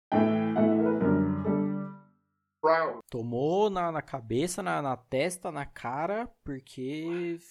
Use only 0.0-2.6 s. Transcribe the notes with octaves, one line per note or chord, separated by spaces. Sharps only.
A2 E3 A3 G5
A2 E3 A3 F#5
E5
A#4
B4
F#2 D3 G3 A#4
D3 G3 A4